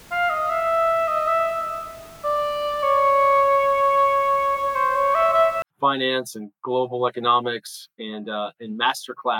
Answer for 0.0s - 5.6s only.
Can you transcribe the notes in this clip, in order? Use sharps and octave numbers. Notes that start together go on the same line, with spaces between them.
F5
D#5
E5
D#5
E5
D5
C#5
C#5
C5
C#5
E5
E5